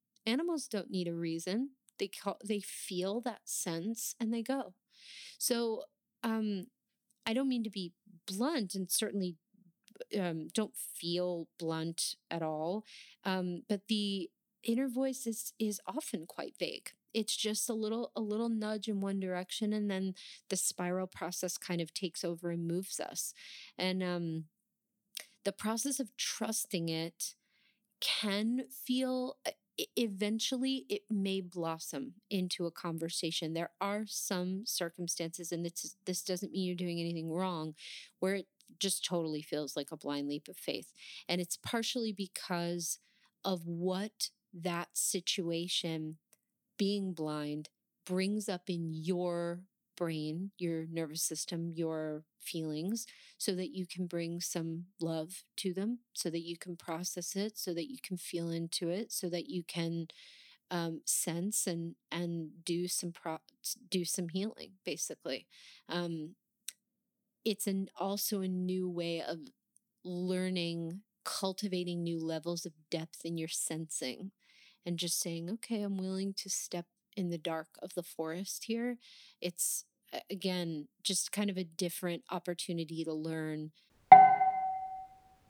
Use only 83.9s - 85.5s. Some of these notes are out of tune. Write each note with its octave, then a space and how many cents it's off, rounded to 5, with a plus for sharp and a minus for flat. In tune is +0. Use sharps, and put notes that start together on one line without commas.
F#5 +40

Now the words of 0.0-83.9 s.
Animals don't need a reason. They call, they feel that sense and they go. So um, I don't mean to be blunt, and certainly um, don't feel blunt at all. Um, but the inner voice is is often quite vague. It's just a little a little nudge in one direction, and then the spiral process kind of takes over and moves us. And um, the process of trusting it can feel uh, eventually it may blossom into a conversation. There are some circumstances and this doesn't mean you're doing anything wrong where it just totally feels like a blind leap of faith. And it's partially because of what that situation being blind brings up in your brain, your nervous system, your feelings, so that you can bring some love to them, so that you can process it, so that you can feel into it, so that you can um, sense and and do some pro- do some healing. Basically, um, it's an also a new way of learning, cultivating new levels of depth in your sensing, and just saying, okay, I'm willing to step in the dark of the forest here. It's again just kind of a different opportunity to learn